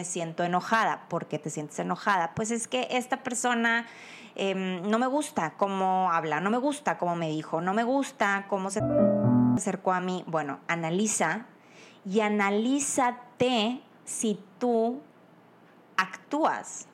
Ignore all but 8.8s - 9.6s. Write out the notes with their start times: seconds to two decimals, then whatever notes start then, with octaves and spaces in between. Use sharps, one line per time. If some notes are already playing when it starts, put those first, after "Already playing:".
Already playing: B2 B3 D4 E5
8.90 D5
8.98 G#3 D#5
9.24 B2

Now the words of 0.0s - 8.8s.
siento enojada. ¿Por qué te sientes enojada? Pues es que esta persona em, no me gusta cómo habla, no me gusta cómo me dijo, no me gusta cómo se